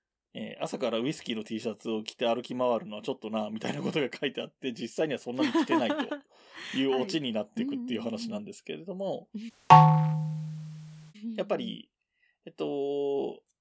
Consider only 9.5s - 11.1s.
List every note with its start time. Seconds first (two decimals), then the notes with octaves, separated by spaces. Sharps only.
9.70 D#3 F#5 A5 A#5 C#6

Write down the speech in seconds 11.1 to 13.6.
やっぱ、り、えっと、